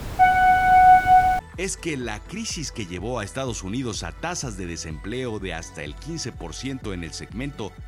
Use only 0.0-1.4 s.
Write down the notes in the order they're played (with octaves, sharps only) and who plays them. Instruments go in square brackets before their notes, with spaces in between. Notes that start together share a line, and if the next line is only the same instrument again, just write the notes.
[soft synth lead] F#5